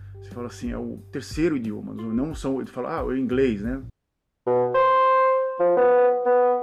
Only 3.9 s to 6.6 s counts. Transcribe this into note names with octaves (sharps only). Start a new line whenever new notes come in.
B2
C5
F3
B3
B3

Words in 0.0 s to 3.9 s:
Você fala assim, é o terceiro idioma. Não são, ele fala, ah, o inglês, né?